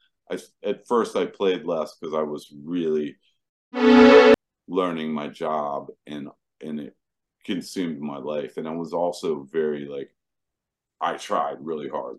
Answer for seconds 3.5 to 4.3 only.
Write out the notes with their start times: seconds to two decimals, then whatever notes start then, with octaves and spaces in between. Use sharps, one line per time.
3.72 B3 C#4 A4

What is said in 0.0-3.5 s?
I at first I played less because I was really